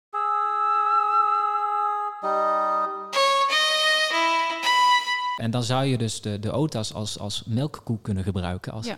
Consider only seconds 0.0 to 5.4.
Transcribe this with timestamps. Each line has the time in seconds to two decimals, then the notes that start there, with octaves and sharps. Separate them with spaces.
0.14 G#4 E6
2.23 G3 D#4 D#5
3.13 C#5
3.50 D#5
4.12 E4
4.63 B5